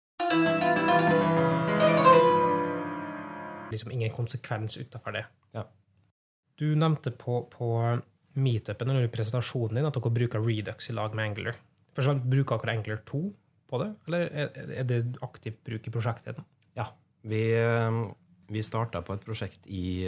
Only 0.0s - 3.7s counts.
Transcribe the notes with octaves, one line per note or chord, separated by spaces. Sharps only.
F4
E3 E4
G2 E4
B3 F4
G3 E4
F4
E3
F4
G2 B4
E3
C#3
C#3
G#3
E3 D#5
D5
C#3 C#5
C5
F3 B4
G#2
D4